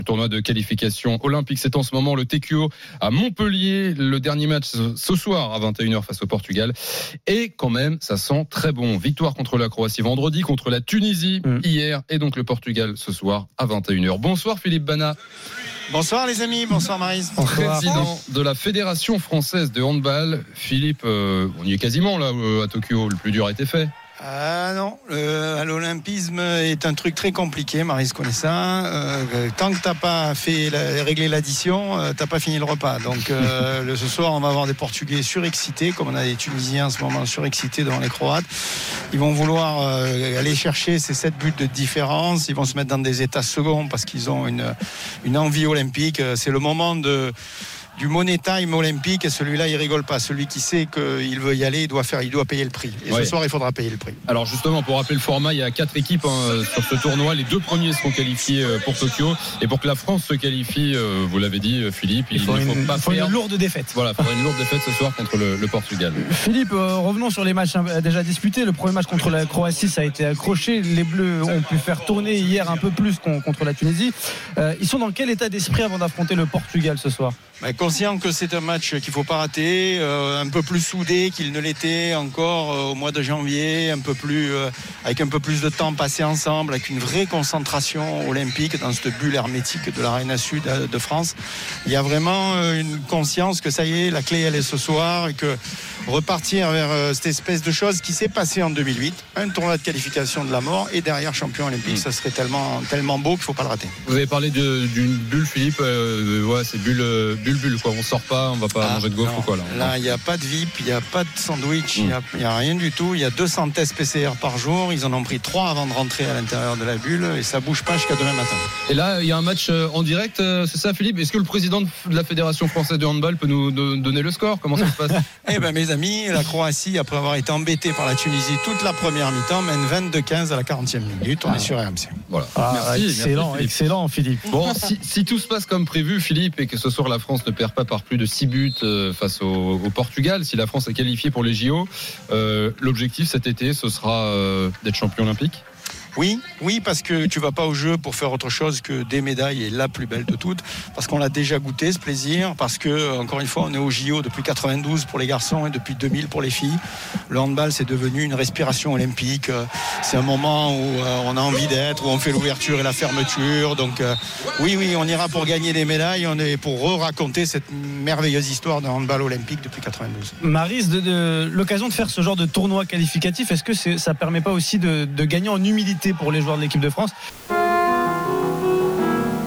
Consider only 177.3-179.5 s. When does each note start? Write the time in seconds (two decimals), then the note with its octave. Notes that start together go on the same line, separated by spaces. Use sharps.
177.50 G#3 F4
177.69 G#3
177.87 B3
178.06 E3
178.24 C#3 F#4
178.42 E3
178.62 E3 F#4
178.80 E1
178.99 A#3 E4
179.17 B2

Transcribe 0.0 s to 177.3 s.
au tournoi de qualification olympique. C'est en ce moment le TQO à Montpellier. Le dernier match ce- ce soir à 21h face au Portugal. Et quand même, ça sent très bon. Victoire contre la Croatie vendredi, contre la Tunisie Mm. hier et donc le Portugal ce soir à 21h. Bonsoir Philippe Bana, Bonsoir les amis, bonsoir Marise. président de la Fédération française de handball. Philippe, euh, on y est quasiment là euh, à Tokyo. Le plus dur a été fait. Ah non, l'olympisme est un truc très compliqué, Marise connaît ça. Euh, tant que t'as pas fait la- régler l'addition, euh, t'as pas fini le repas. Donc le, ce soir, on va avoir des Portugais surexcités, comme on a des Tunisiens en ce moment surexcités devant les Croates. Ils vont vouloir aller chercher ces sept buts de différence. Ils vont se mettre dans des états seconds parce qu'ils ont une, une envie olympique. C'est le moment de du money time olympique et celui-là il rigole pas celui qui sait qu'il veut y aller il doit faire il doit payer le prix et Ouais. ce soir il faudra payer le prix Alors justement, pour rappeler le format, il y a quatre équipes hein, sur ce tournoi. Les deux premiers seront qualifiés euh, pour Tokyo. Et pour que la France se qualifie, euh, vous l'avez dit, euh, Philippe, il, Il faut ne faut une, pas faut une lourde défaite. Voilà, il faudra une lourde défaite ce soir contre le, le Portugal. Philippe, revenons sur les matchs euh, déjà disputés. Le premier match contre la Croatie, ça a été accroché. Les Bleus ont pu faire tourner hier un peu plus contre la Tunisie. Ils sont dans quel état d'esprit avant d'affronter le Portugal ce soir? Mais conscient que c'est un match qu'il faut pas rater, euh, un peu plus soudé qu'il ne l'était encore euh, au mois de janvier, un peu plus euh, avec un peu plus de temps passé ensemble, avec une vraie concentration olympique dans cette bulle hermétique de l'Arena Sud de France. Il y a vraiment une conscience que ça y est, la clé elle est ce soir et que repartir vers cette espèce de chose qui s'est passée en 2008, un tournoi de qualification de la mort et derrière champion olympique, ça serait tellement tellement beau qu'il faut pas le rater. Vous avez parlé d'une bulle, Philippe. ouais, c'est bulle, euh, bulle, bulle. Quoi. On sort pas, on va pas Ah, manger de gaufre ou quoi là. Là, il n'y a pas de VIP, il n'y a pas de sandwich, il n'y a, y a rien du tout. Il y a 200 tests PCR par jour. Ils en ont pris trois avant de rentrer à l'intérieur de la bulle et ça bouge pas jusqu'à demain matin. Et là, il y a un match euh, en direct, euh, c'est ça, Philippe? Est-ce que le président de la Fédération française de handball peut nous do- donner le score? Comment ça se passe? Eh ben, mes amis. La Croatie, après avoir été embêtée par la Tunisie toute la première mi-temps, mène 22-15 à la 40e minute. On est sur RMC. Voilà. Ah, merci, excellent, merci, Philippe. excellent, Philippe. Bon, si, si tout se passe comme prévu, Philippe, et que ce soir la France ne perd pas par plus de 6 buts euh, face au, au Portugal, si la France est qualifiée pour les JO, euh, l'objectif cet été, ce sera euh, d'être champion olympique? Oui, oui, parce que tu vas pas au jeu pour faire autre chose que des médailles et la plus belle de toutes, parce qu'on l'a déjà goûté ce plaisir, parce que encore une fois on est au JO depuis 92 pour les garçons et depuis 2000 pour les filles. Le handball c'est devenu une respiration olympique. C'est un moment où euh, on a envie d'être, où on fait l'ouverture et la fermeture. Donc euh, oui, oui, on ira pour gagner des médailles, on est pour re-raconter cette merveilleuse histoire de handball olympique depuis 92. Marise, de, de- l'occasion de faire ce genre de tournoi qualificatif, est-ce que c'est- ça permet pas aussi de gagner en humilité pour les joueurs de l'équipe de France